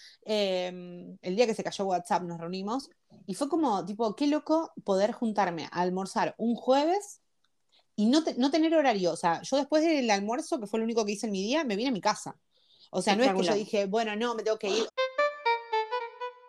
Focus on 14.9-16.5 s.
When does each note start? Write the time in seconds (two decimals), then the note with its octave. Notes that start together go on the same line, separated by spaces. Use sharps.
14.98 C5
15.18 D5
15.46 A#4
15.73 A4
15.92 B4
16.00 A#4
16.21 B4